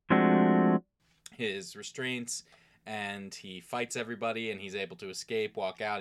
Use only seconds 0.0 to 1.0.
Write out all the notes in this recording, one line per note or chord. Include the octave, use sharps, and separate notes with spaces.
F3 G#3 A3 C4 D4 F#4